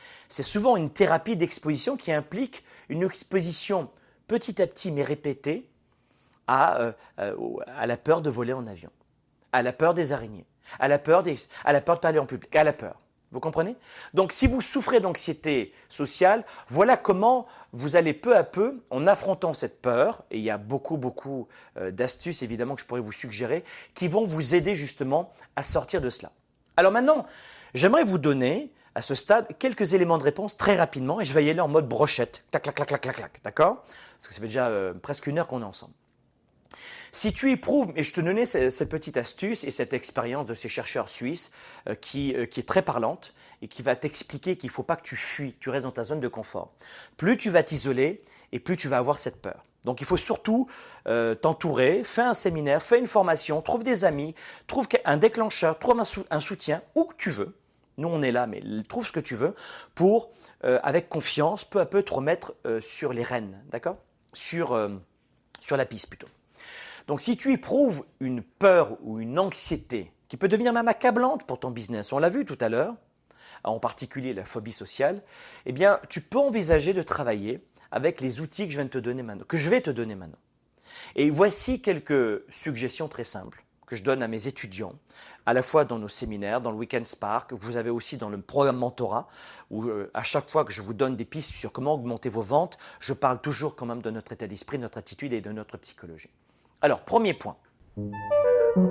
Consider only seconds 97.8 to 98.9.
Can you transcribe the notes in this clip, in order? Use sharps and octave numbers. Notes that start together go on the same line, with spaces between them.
G#2
A5
D5
B4
A#4
F#3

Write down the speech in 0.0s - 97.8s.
c'est souvent une thérapie d'exposition qui implique une exposition petit à petit mais répétée à, la peur de voler en avion, à la peur des araignées, à la peur de parler en public, à la peur. Vous comprenez? Donc si vous souffrez d'anxiété sociale, voilà comment vous allez peu à peu, en affrontant cette peur, et il y a beaucoup, beaucoup euh, d'astuces évidemment que je pourrais vous suggérer, qui vont vous aider justement à sortir de cela. Alors maintenant, j'aimerais vous donner à ce stade quelques éléments de réponse très rapidement, et je vais y aller en mode brochette, clac, clac, clac, clac, clac, d'accord? Parce que ça fait déjà euh, presque une heure qu'on est ensemble. Si tu éprouves, et je te donnais cette petite astuce et cette expérience de ces chercheurs suisses euh, qui, euh, qui est très parlante et qui va t'expliquer qu'il ne faut pas que tu fuis, tu restes dans ta zone de confort. Plus tu vas t'isoler et plus tu vas avoir cette peur. Donc il faut surtout euh, t'entourer, fais un séminaire, fais une formation, trouve des amis, trouve un déclencheur, trouve un, soutien, où que tu veux. Nous on est là, mais trouve ce que tu veux pour, avec confiance, peu à peu te remettre sur les rênes, d'accord? Sur, sur la piste plutôt. Donc si tu éprouves une peur ou une anxiété qui peut devenir même accablante pour ton business, on l'a vu tout à l'heure, en particulier la phobie sociale, eh bien tu peux envisager de travailler avec les outils que je viens de te donner maintenant, que je vais te donner maintenant. Et voici quelques suggestions très simples que je donne à mes étudiants, à la fois dans nos séminaires, dans le Weekend Spark, vous avez aussi dans le programme Mentorat, où euh, à chaque fois que je vous donne des pistes sur comment augmenter vos ventes, je parle toujours quand même de notre état d'esprit, notre attitude et de notre psychologie. Alors, premier point,